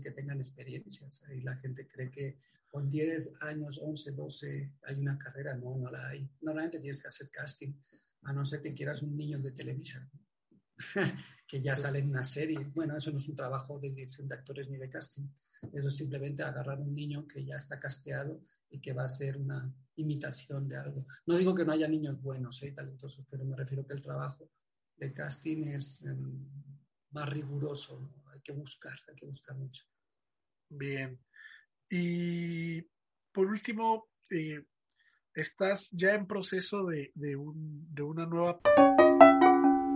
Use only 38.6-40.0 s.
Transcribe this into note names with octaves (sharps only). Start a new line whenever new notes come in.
D5
C#4 C#5
F4 G#4 D#5
C#4 E5
F4 G#4 F#5
C#4